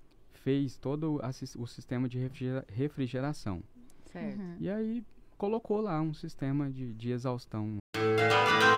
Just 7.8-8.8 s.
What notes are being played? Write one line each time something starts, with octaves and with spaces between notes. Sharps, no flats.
A2
A#2 F5
G3 B3
A2 B4 D5 F5
C4 A#4 G5